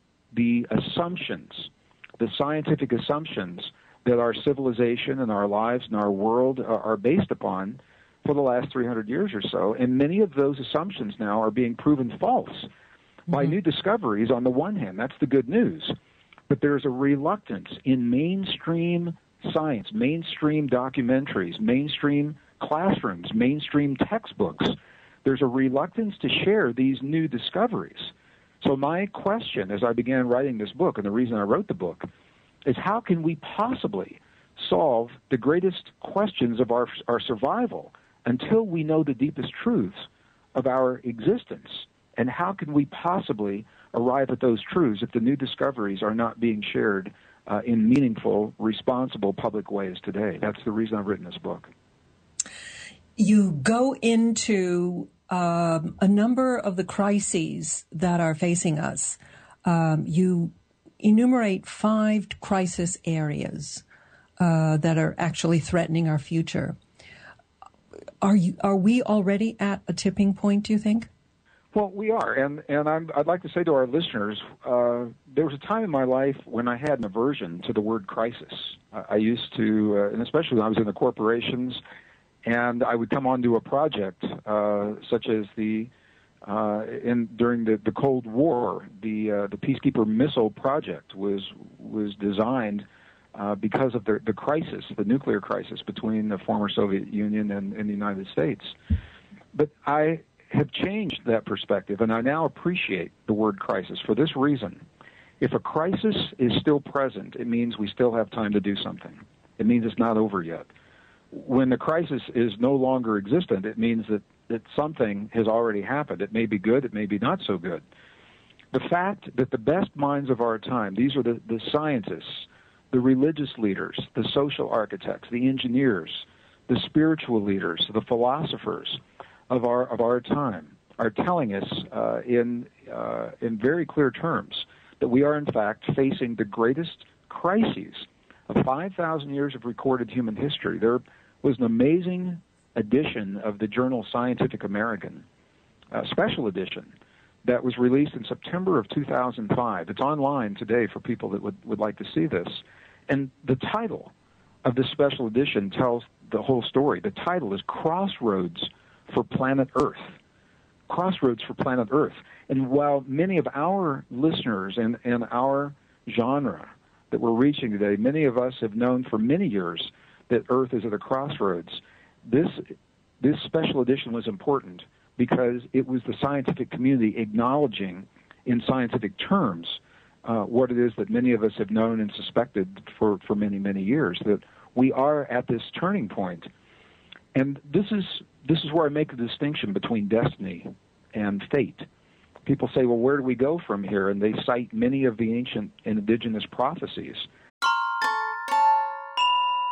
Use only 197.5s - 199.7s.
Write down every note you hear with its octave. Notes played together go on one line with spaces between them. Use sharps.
A#5 C6 C#6 F6
A4 C#6 A6
C#5 A5
B5 E7 F7